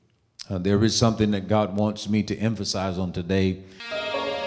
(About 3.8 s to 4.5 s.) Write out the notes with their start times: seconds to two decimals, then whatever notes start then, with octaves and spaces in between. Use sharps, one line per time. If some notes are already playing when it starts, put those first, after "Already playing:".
Already playing: A#3
3.91 D#5
4.14 C#5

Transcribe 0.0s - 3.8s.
Uh, there is something that God wants me to emphasize on today,